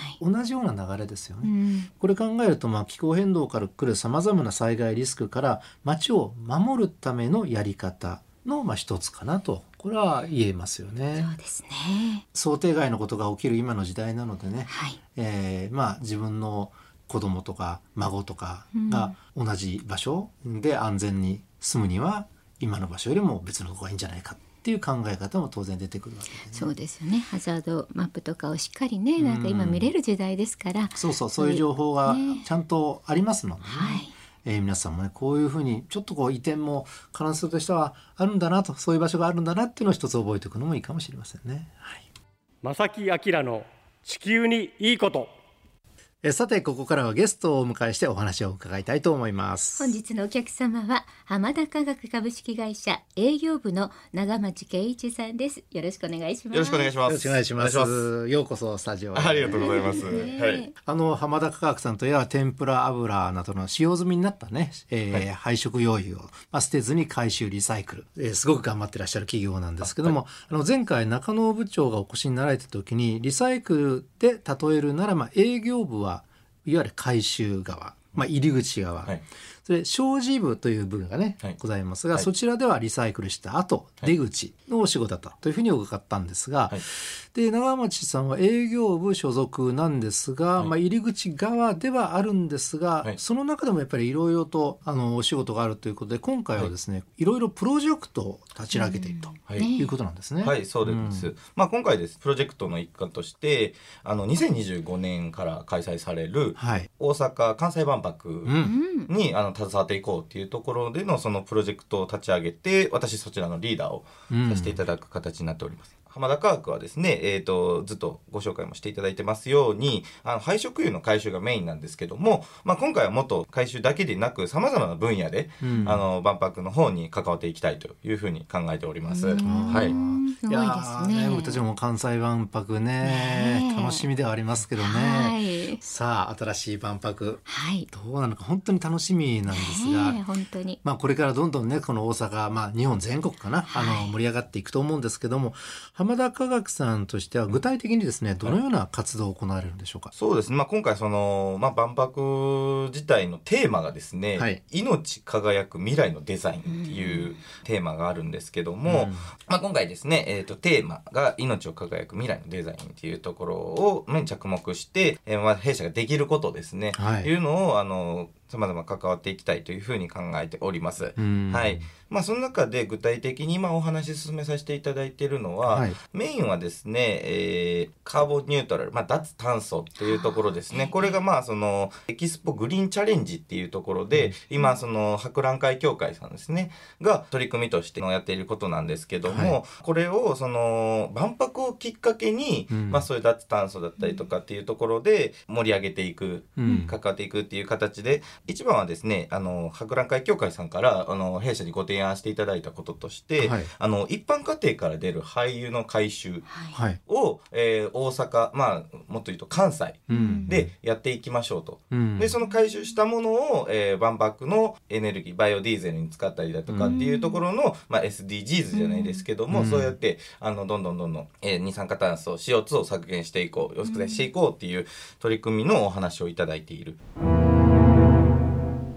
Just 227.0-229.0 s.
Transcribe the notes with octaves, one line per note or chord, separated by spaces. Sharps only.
E2 A2 C3 E3 A#3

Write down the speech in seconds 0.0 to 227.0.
同じような流れですよね。うん。これ考えると、まあ、気候変動から来るさまざまな災害リスクから街を守るためのやり方の、まあ、一つかなとこれは言えますよね。そうですね。想定外のことが起きる今の時代なのでね、はい。えーまあ自分の子供とか孫とかが同じ場所で安全に住むには今の場所よりも別のところがいいんじゃないかっていう考え方も当然出てくるわけでね。そうですよね。ハザードマップとかをしっかりね、なんか今見れる時代ですから。そうそうそういう情報がねちゃんとありますのでね。はいえー皆さんもねこういうふうにちょっとこう移転も可能性としてはあるんだなとそういう場所があるんだなっていうのを一つ覚えておくのもいいかもしれませんね。はい正木明の地球にいいことえーさてここからはゲストをお迎えしてお話を伺いたいと思います。本日のお客様は浜田科学株式会社営業部の長町圭一さんです。よろしくお願いします。よろしくお願いします。よろしくお願いします。お願いしようこそスタジオへますありがとうございます。ねはい。あの、浜田科学さんといえば天ぷら油などの使用済みになったね、えー配色用油を、まあ、捨てずに回収リサイクル、えーすごく頑張ってらっしゃる企業なんですけども、あ,、の、前回中野部長がお越しになられた時に、リサイクルで例えるなら、まあ、営業部はいわゆる回収側、まあ、入り口側、はい。それ、商事部という部分がね、はいございますが、はいそちらではリサイクルした後、出口のお仕事だったというふうに伺ったんですが、はいで、長町さんは営業部所属なんですが、まあ、入り口側ではあるんですが、はいその中でもやっぱりいろいろと、あの、お仕事があるということで、今回はですね、いろいろプロジェクトを立ち上げていると、はいい、うことなんですね。はい、そうです。まあ今回です。プロジェクトの一環として、あの、2025年から開催される、はい。大阪・関西万博うん。に、あの、携わっていこうっていうところでのそのプロジェクトを立ち上げて、私そちらのリーダーをさせていただく形になっております。浜田科学はですね、えっ、と、ずっとご紹介もしていただいてますように、あの、廃食油の回収がメインなんですけども、まあ今回はもっと回収だけでなく、様々な分野で、うんあの、万博の方に関わっていきたいというふうに考えております。はい。いですね。やー僕たちも関西万博ねねえ楽しみではありますけどね。はい。さあ、新しい万博、はい。どうなのか本当に楽しみなんですが、本当に。まあこれからどんどんね、この大阪、まあ日本全国かな、あの、盛り上がっていくと思うんですけども、浜田科学さんとしては具体的にですね、どのような活動を行われるんでしょうか？そうですね。まあ、今回その、まあ、万博自体のテーマがですね、はい。命輝く未来のデザインっていうテーマがあるんですけども、うん。まあ、今回ですね、えっ、と、テーマが命を輝く未来のデザインっていうところを、まあ着目して、えーまあ、弊社ができることですね、はい。い、うのを、あの、様々関わっていきたいというふうに考えております。うん。はい。まあ、その中で具体的に今お話し進めさせていただいているのは、はい。メインはですね、えー、カーボンニュートラル、まあ、脱炭素っていうところですね。これがまあ、その、エキスポグリーンチャレンジっていうところで、今、その、博覧会協会さんですね、が取り組みとしてやっていることなんですけども、はい。これを、その、万博をきっかけに、うん。まあ、そういう脱炭素だったりとかっていうところで盛り上げていく、うん。関わっていくっていう形で、一番はですね、あの、博覧会協会さんから、あの、弊社にご提案していただいたこととして、はいあの、一般家庭から出る廃油の回収はい。はい。を、えー大阪、まあ、もっと言うと関西うん。でやっていきましょうと。うん、で、その回収したものを、えー、万博のエネルギー、バイオディーゼルに使ったりだとかっていうところの、まあ、SDGs じゃないですけども、うんそうやって、あの、どんどんどんどん、えー二酸化炭素、CO2 を削減していこう、抑制していこうっていう 取り組みのお話をいただいている。